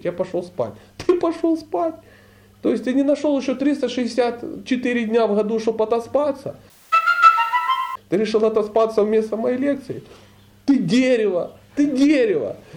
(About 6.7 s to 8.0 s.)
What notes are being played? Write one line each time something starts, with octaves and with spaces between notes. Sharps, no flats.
E6
F6
E6
A#5
B5
C6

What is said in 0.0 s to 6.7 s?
Я пошел спать. Ты пошел спать. То есть ты не нашел еще 364 дня в году, чтобы отоспаться.